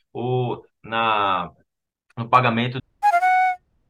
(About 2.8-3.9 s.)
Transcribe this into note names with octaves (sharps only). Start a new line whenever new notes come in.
G#5
F5
F#5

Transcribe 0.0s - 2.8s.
ou na, no pagamento